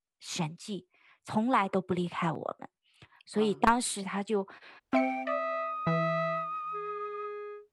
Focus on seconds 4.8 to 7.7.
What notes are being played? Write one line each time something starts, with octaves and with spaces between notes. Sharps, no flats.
C4 E5 G5 C#7
D5 E5 D#6
E3 E5
G#4